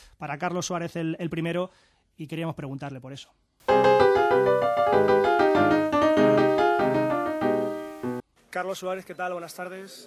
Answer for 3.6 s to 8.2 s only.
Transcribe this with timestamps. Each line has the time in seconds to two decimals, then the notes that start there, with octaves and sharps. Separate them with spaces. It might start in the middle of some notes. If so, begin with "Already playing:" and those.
3.68 C3 G3 G#4 C5
3.84 G#4 C5
4.00 G4 B4
4.15 F4 G#4
4.31 C3 G3 G4 B4
4.46 B4 D5
4.62 D5 F5
4.77 D5 F5
4.86 G#4
4.92 G#2 D#3 G#3 G4 B4
5.08 G4 B4
5.24 F4 G#4
5.39 D#4 G4
5.55 G#2 D#3 G#3 D4 F4
5.71 D#4
5.92 D4
6.02 D#4
6.17 C3 D#3 G#3 D#4
6.37 D#4 G4
6.58 F4 G#4
6.79 C3 D#3 G#3 D#4 G4
6.94 D#4
7.10 D4 F4
7.26 D#4
7.41 B2 G#3 D#4 G4
8.03 B2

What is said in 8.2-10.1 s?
Carlos Suárez, ¿qué tal? Buenas tardes.